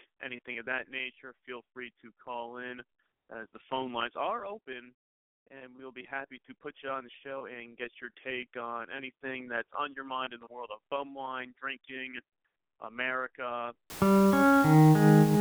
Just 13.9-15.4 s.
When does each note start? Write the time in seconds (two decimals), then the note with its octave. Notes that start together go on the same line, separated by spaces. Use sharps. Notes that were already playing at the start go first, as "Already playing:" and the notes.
14.02 G3
14.33 C#4
14.64 D#3
14.95 G#3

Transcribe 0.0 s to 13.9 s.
anything of that nature, feel free to call in as the phone lines are open and we'll be happy to put you on the show and get your take on anything that's on your mind in the world of bum wine, drinking, America,